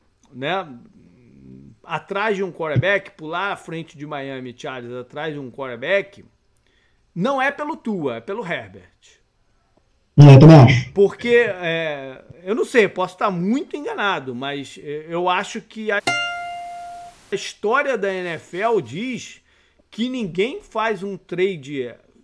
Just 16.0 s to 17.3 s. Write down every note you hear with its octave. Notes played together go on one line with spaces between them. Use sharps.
F5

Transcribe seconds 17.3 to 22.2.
história da NFL diz que ninguém faz um trade